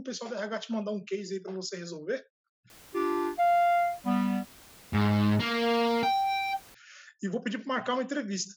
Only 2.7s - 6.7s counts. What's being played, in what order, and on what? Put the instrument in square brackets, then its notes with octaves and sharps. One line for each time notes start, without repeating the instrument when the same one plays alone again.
[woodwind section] D4 F4 G4
F5
G3 B3
[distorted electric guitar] G#2
A#3
G5